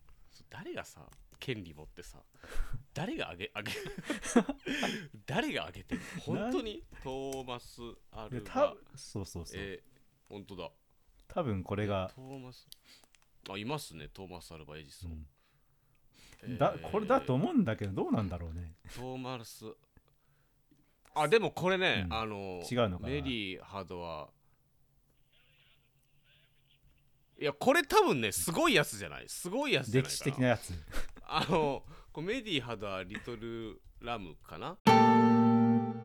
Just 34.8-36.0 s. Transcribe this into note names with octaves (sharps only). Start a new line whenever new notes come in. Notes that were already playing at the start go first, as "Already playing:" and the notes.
A#2 A3 A#3 G4 A4